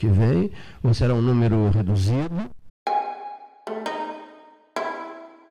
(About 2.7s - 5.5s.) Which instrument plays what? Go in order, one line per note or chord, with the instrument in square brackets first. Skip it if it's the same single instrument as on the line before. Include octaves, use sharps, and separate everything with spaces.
[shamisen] G#5
A3
D#4
E4